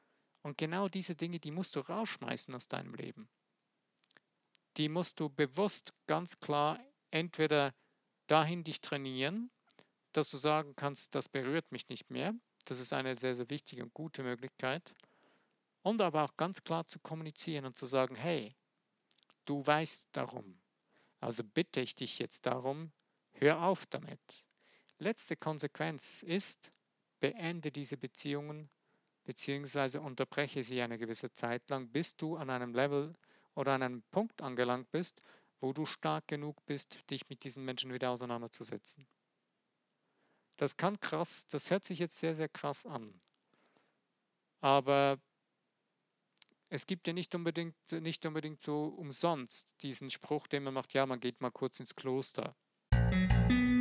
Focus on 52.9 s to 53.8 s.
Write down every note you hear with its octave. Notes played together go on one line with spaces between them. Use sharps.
A#1
F#3
A#1
B3